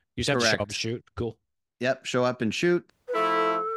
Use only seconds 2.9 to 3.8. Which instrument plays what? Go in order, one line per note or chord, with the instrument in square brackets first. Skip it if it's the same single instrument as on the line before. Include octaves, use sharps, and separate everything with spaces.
[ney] B4
[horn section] F3 A3 E4 [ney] A4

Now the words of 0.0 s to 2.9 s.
You just have Correct. to show up and shoot. Cool. Yep, show up and shoot.